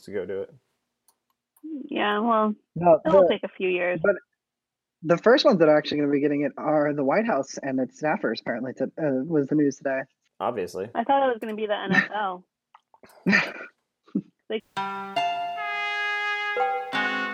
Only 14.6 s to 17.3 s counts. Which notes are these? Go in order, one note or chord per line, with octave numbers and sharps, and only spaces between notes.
G3
F5 A5
G#4
B4 G5
G#3 C4 F#4